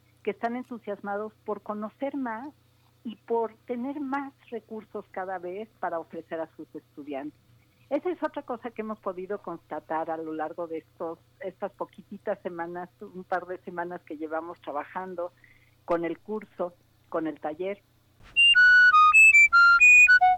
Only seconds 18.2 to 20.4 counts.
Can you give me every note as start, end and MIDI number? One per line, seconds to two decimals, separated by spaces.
18.37 18.53 101
18.55 18.92 90
18.93 19.13 87
19.13 19.30 100
19.33 19.45 98
19.53 19.79 89
19.80 20.07 99
20.08 20.16 90
20.21 20.33 78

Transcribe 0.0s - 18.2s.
que están entusiasmados por conocer más y por tener más recursos cada vez para ofrecer a sus estudiantes. Esa es otra cosa que hemos podido constatar a lo largo de estos estas poquititas semanas, un par de semanas que llevamos trabajando con el curso, con el taller,